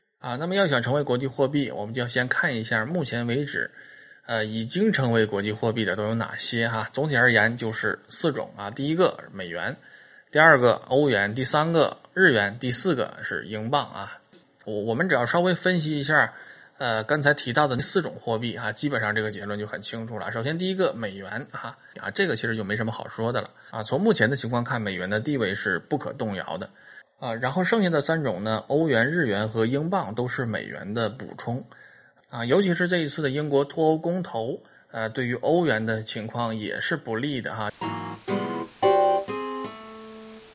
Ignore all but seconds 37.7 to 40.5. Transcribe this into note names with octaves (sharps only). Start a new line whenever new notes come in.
G#2 E3 F#3 A#3 A#5
A2 C3 F3 G3 G#3 B3
E2 F#4 G4 C5 D5 G5
C4 G#4
A3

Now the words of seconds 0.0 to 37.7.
啊。那么要想成为国际货币，我们就要先看一下目前为止。呃，已经成为国际货币的都有哪些哈？总体而言就是四种啊。第一个美元，第二个欧元，第三个日元，第四个是英镑啊。我我们只要稍微分析一下，呃，刚才提到的四种货币哈，基本上这个结论就很清楚了。首先第一个美元哈啊，这个其实就没什么好说的了啊。从目前的情况看，美元的地位是不可动摇的啊。然后剩下的三种呢，欧元、日元和英镑都是美元的补充。啊，尤其是这一次的英国脱欧公投，呃，对于欧元的情况也是不利的哈。